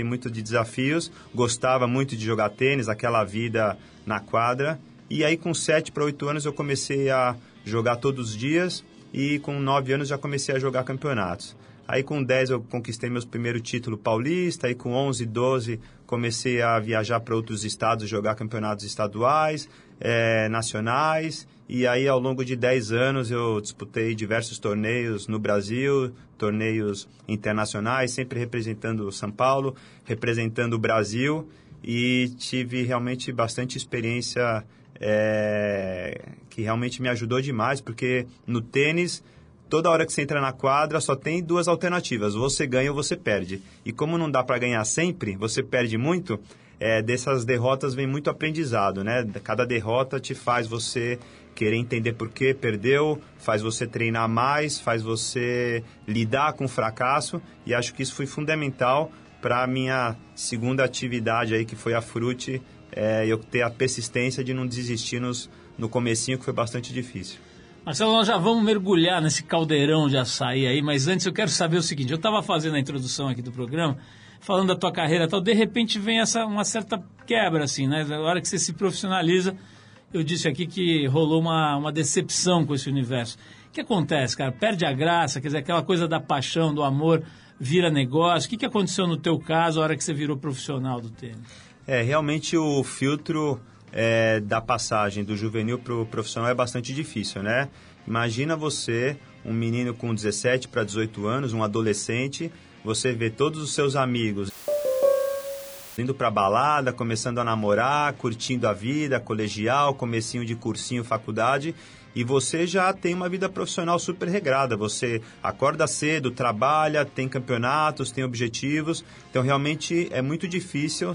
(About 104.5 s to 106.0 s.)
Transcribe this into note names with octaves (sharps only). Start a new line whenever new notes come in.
D5
C5
C#5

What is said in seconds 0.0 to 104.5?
muito de desafios, gostava muito de jogar tênis, aquela vida na quadra. E aí com 7 para 8 anos eu comecei a jogar todos os dias e com 9 anos já comecei a jogar campeonatos. Aí com 10 eu conquistei meus primeiro título paulista, aí com 11, 12 comecei a viajar para outros estados, jogar campeonatos estaduais, é, nacionais, e aí ao longo de 10 anos eu disputei diversos torneios no Brasil, torneios internacionais, sempre representando São Paulo, representando o Brasil, e tive realmente bastante experiência é, que realmente me ajudou demais, porque no tênis toda hora que você entra na quadra só tem duas alternativas, você ganha ou você perde. E como não dá para ganhar sempre, você perde muito, é, dessas derrotas vem muito aprendizado, né? Cada derrota te faz você querer entender por que perdeu, faz você treinar mais, faz você lidar com o fracasso e acho que isso foi fundamental para a minha segunda atividade aí que foi a Frute, é, eu ter a persistência de não desistir nos, no comecinho que foi bastante difícil. Marcelo, nós já vamos mergulhar nesse caldeirão de açaí aí, mas antes eu quero saber o seguinte, eu estava fazendo a introdução aqui do programa, falando da tua carreira e tal, de repente vem essa uma certa quebra, assim, né? Na hora que você se profissionaliza, eu disse aqui que rolou uma, uma decepção com esse universo. O que acontece, cara? Perde a graça, quer dizer, aquela coisa da paixão, do amor, vira negócio. O que, que aconteceu no teu caso a hora que você virou profissional do tênis? É, realmente o filtro é, da passagem do juvenil para o profissional é bastante difícil, né? Imagina você, um menino com 17 para 18 anos, um adolescente, você vê todos os seus amigos